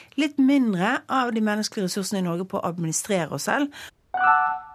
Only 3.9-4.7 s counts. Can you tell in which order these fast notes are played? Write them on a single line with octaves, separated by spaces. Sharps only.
F#5 F#6 D6 E6 A5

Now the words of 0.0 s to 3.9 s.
litt mindre av de menneskelige ressursene i Norge på å administrere oss selv,